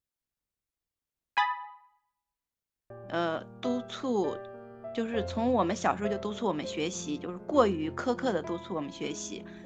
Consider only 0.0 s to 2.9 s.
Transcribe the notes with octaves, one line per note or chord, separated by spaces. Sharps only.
G#5 B5 D#6 A6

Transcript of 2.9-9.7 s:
呃，督促就是从我们小时候就督促我们学习，就是过于苛刻的督促我们学习，